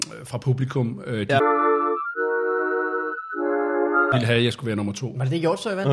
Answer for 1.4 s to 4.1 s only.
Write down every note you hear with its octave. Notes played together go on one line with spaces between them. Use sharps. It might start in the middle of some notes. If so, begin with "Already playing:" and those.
Already playing: D4 F4 A4 D6 E6
E6
F6
D#4 F#4 A#4 E6 F#6
D4 F4 G#4 C#5
D#6 F6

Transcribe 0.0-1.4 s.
fra publikum. Øh, de Ja.